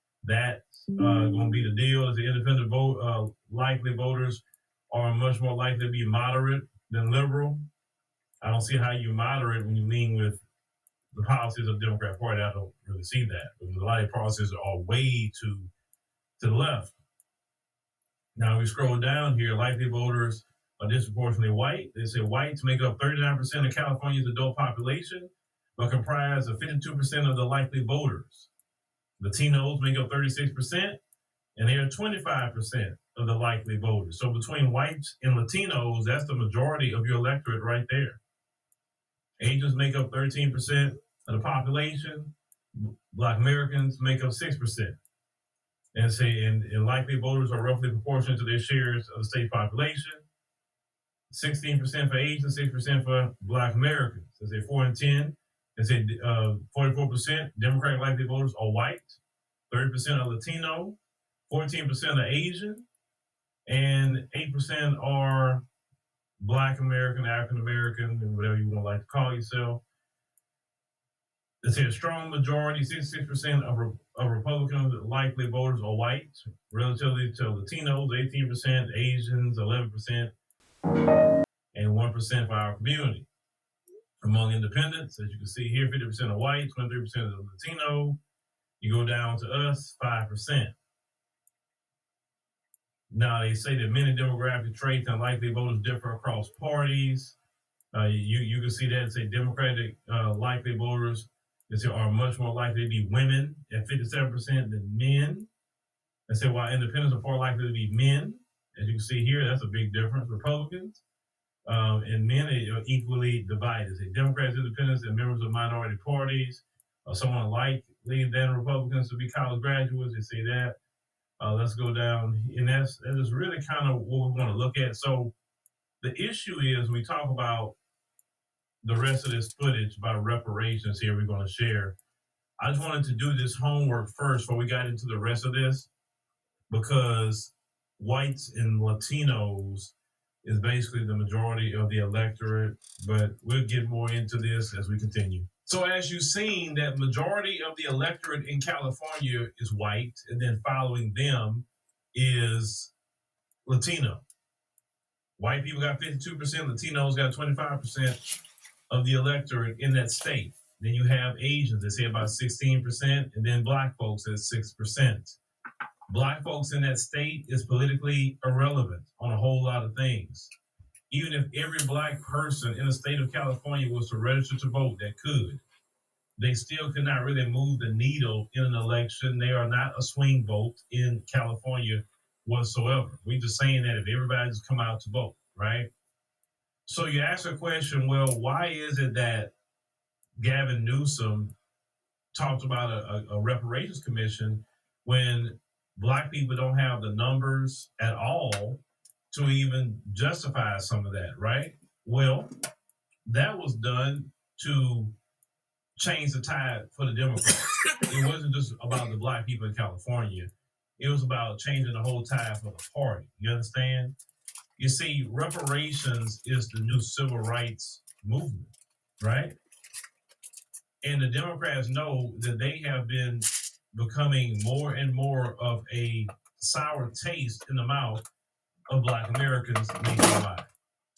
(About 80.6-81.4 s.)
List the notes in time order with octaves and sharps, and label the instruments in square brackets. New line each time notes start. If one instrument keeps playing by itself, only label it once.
[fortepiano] G#1 F#2 D#3 A#3
[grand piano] D#5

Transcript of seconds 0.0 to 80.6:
that's uh, going to be the deal. As the independent vote, uh, likely voters are much more likely to be moderate than liberal. I don't see how you moderate when you lean with the policies of the Democrat Party. I don't really see that. Because a lot of policies are way too to the left. Now we scroll down here, likely voters are disproportionately white. They say whites make up 39% of California's adult population, but comprise of 52% of the likely voters. Latinos make up 36%, and they are 25% of the likely voters. So between whites and Latinos, that's the majority of your electorate right there. Asians make up 13% of the population. Black Americans make up 6%. And say, and, and likely voters are roughly proportional to their shares of the state population. 16% for Asians, 6% for Black Americans. They say 4 and 10. They say uh, 44% Democratic likely voters are white, 30% are Latino, 14% are Asian, and 8% are Black American, African American, whatever you want to like to call yourself. Say a strong majority, 66% of, of Republican likely voters are white, relatively to Latinos, 18%, Asians, 11%,